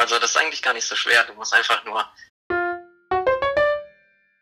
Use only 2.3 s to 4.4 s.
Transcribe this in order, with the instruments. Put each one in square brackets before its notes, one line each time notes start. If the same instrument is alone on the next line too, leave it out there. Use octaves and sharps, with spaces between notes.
[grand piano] F4
F#4
C5
C#5
D5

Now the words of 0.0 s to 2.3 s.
Also das ist eigentlich gar nicht so schwer. Du musst einfach nur